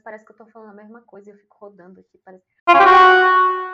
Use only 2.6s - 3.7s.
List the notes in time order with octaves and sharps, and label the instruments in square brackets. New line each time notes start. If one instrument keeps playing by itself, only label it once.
[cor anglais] F4
C#4
G4
F#4